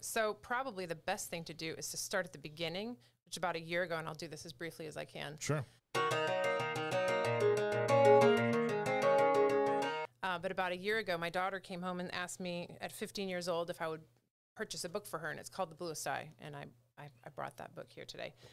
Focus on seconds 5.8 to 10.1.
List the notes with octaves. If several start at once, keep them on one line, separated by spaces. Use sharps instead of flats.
D#3 F#4
D#3 D#4
F#3
A#3
D#3
D#3
F#3 D#4
A#3
A#2
G#3
G#3
A#2
A#2 C#4
G#3
G#3 A#3
A#2
D#3
G#3
G#3 C4
D#3 C#4
D#3
G#3
G#3
D#3
D#3 D#4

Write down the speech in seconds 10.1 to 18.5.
Uh, but about a year ago, my daughter came home and asked me at 15 years old if I would purchase a book for her, and it's called The Bluest Eye. And I, I, I brought that book here today.